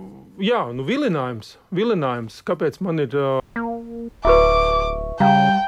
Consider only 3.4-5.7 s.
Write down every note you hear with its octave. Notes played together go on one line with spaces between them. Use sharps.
A#3
D1 E4 F#4 B4 E5 C#6 D6
C#3 G3 F5 G5 A#5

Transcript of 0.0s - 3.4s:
jā, nu, vilinājums, vilinājums, kāpēc man ir,